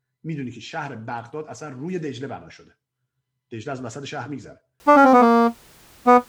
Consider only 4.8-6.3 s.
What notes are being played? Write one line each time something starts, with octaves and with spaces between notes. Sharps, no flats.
D4
C#4
C4
B3
A#3
B3